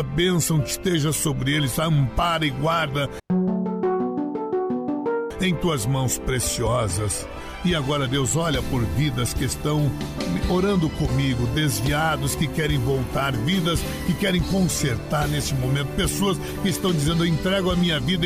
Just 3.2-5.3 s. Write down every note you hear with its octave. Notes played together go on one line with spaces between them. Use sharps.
F#3
A3
A4
F#4
B3
D4
A4
F#4
B3
D4
A#4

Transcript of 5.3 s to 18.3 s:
em tuas mãos preciosas. E agora, Deus, olha por vidas que estão orando comigo, desviados, que querem voltar, vidas que querem consertar nesse momento, pessoas que estão dizendo: Eu entrego a minha vida